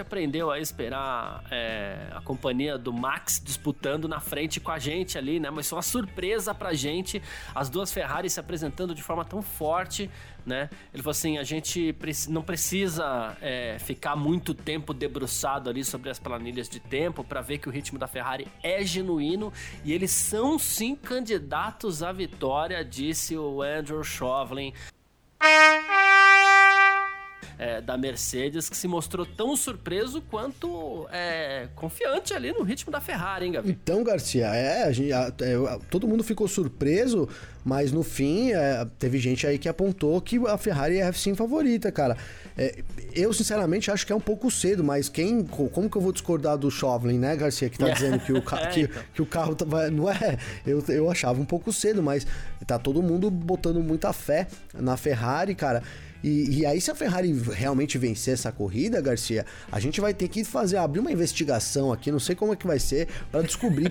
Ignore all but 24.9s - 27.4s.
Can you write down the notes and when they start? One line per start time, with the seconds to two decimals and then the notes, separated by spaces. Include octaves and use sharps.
25.41 D#4
25.89 G4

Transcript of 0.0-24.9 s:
aprendeu a esperar é, a companhia do Max disputando na frente com a gente ali, né? Mas foi uma surpresa pra gente as duas Ferraris se apresentando de forma tão forte né? Ele falou assim: a gente não precisa é, ficar muito tempo debruçado ali sobre as planilhas de tempo para ver que o ritmo da Ferrari é genuíno e eles são sim candidatos à vitória, disse o Andrew Chauvelin